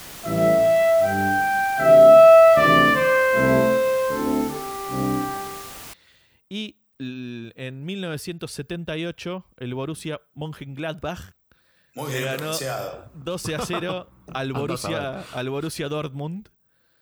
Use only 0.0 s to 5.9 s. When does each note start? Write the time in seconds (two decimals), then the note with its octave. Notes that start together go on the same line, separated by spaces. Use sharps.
0.23 A1 A2 E3 G3 E5
1.01 G2 D3 G3 G5
1.78 D2 C3 E3 E5
2.55 D2 C3 E3 D5
2.94 C5
3.33 C2 C3 A3 C4 E4
4.10 D2 D3 C4 E4 A4
4.49 G4
4.87 C2 C3 G3 D4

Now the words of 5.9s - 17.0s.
Y en 1978 el Borussia Mönchengladbach Muy bien ganó- pronunciado. 12 a 0 al Anda a Borussia, al Borussia Dortmund.